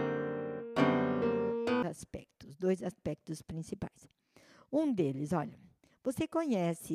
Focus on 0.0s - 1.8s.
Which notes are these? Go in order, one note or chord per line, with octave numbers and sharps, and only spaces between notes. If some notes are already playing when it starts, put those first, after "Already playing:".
Already playing: F#2 D3 G3 A#3 C4
F#2 D3 G3 B3 C4
A#3
A2 B3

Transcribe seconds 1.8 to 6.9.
aspectos, dois aspectos principais. Um deles, olha, você conhece